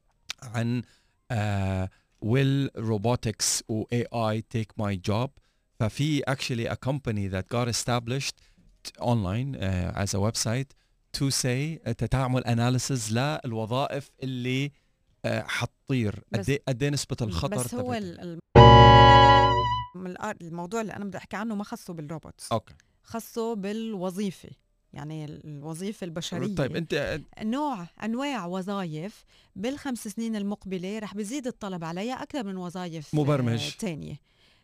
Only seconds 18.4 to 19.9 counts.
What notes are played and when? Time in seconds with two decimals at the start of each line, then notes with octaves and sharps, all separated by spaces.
18.56 C2 A#2 C#4 F#4 A#4 D5 B5